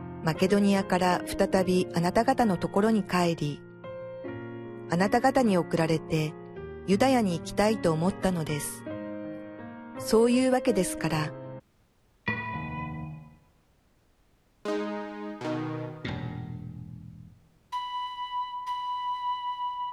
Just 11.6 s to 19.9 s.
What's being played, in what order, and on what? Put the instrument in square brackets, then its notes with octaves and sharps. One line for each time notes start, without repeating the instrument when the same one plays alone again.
[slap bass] A2 A3 [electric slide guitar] B4
[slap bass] F1 D#2 D#3
[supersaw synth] G#3 D#4
B2 D#3
[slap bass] E1 G2 A#2
[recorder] B5
B5